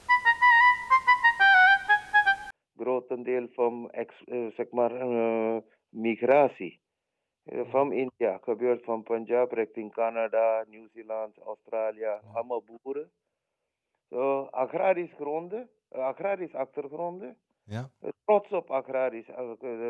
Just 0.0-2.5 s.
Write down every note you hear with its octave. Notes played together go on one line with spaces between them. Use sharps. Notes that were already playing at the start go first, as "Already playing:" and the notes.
B5
A#5
B5
A#5
B5
C6
B5
A#5
G5
F#5
G5
G#5
G#5
G5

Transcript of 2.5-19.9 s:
Grotendeel van ex, zeg maar, migratie van India gebeurt van Punjab richting Canada, Nieuw-Zeeland, Australië, allemaal boeren. So, agrarisch gronden, agrarisch achtergronden. Ja. Trots op agrarisch